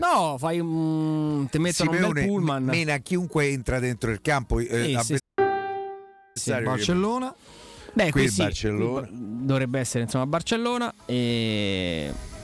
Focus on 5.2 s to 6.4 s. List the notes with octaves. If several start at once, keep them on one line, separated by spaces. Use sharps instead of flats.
G4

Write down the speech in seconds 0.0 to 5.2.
No, fai un. ti mettono un Simeone pullman. mena chiunque entra dentro il campo eh, Sì, sì, avversario.